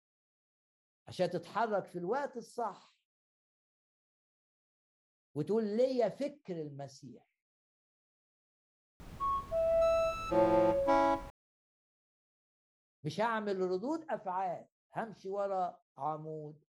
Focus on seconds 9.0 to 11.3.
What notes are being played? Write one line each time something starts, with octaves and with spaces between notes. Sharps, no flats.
C#6
E5
E6
A2 F3 C#5
C#4 E4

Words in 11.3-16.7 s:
مش هعمل ردود أفعال همشي ورا عمود